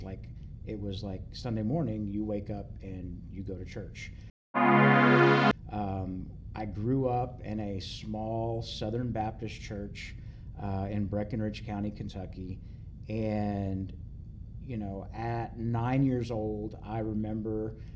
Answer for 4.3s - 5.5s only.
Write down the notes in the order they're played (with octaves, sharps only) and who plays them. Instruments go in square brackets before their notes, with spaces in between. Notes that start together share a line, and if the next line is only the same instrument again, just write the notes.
[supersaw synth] C#3 G#3 B3 F4